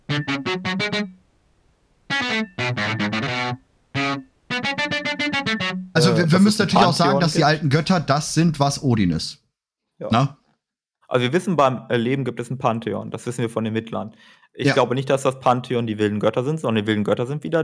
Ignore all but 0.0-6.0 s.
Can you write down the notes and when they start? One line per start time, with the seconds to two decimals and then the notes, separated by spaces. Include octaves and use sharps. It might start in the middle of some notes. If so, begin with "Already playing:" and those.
0.10 D3
0.28 C#3
0.46 F#3
0.65 F#3
0.80 G#3
0.93 G#3
2.11 C#4
2.22 B3
2.30 A3
2.59 B2
2.77 G#2
2.86 A2
2.99 G#2
3.12 A2
3.22 C#3
3.27 B2
3.95 C#3
4.51 B3
4.64 C#4
4.78 D4
4.92 D4
5.05 D4
5.20 D4
5.33 C#4
5.47 A3
5.60 F#3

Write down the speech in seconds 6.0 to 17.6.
Also wir, wir müssen natürlich auch sagen, dass die gibt. alten Götter das sind, was Odin ist. Ja. Na? Also wir wissen, beim äh, Leben gibt es ein Pantheon. Das wissen wir von den Mittlern. Ich Ja. glaube nicht, dass das Pantheon die wilden Götter sind, sondern die wilden Götter sind wieder